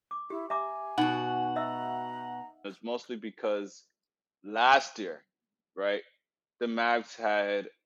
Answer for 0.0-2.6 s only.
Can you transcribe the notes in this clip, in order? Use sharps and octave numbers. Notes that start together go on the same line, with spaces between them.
D6
E4 G4
E5 G#5 A#5 D6
B2 D#4 F#4 F#5
D#5 E5 A#5 E6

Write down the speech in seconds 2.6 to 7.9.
it's mostly because last year, right, the Mavs had